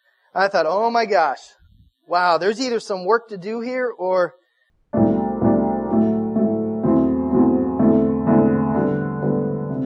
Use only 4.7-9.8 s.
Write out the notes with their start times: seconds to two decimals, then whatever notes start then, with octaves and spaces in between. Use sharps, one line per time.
4.93 C2 B2 A3 D4
5.41 C2 B2 A3 D4
5.89 A2 F#3 A3
6.36 A2 F#3 A3
6.83 E2 B2 F#3 A3 C4
7.31 E2 B2 F#3 A3 C4
7.79 E2 D3 A3 C4
8.26 E2 D3 A3 C4
8.75 D3 G3 B3
9.22 D3 G3 B3
9.70 C3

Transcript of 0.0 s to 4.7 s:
I thought, oh my gosh. Wow, there's either some work to do here or